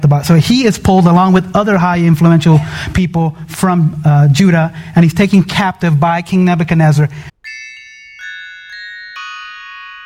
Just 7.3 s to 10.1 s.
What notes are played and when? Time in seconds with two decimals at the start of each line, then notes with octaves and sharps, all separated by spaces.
7.44 A6 C7 C#7 E7
7.77 F7
8.19 F#6 G#6 A6
8.70 G#6 A#6
9.16 C#6 D#6 F#6 D7 D#7 F#7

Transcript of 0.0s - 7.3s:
about it. So he is pulled along with other high influential people from uh, Judah, and he's taken captive by King Nebuchadnezzar